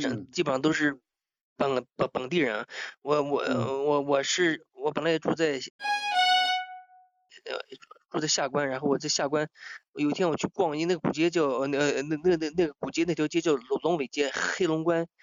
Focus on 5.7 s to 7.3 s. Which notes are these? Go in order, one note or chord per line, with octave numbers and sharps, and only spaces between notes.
G#5
F#5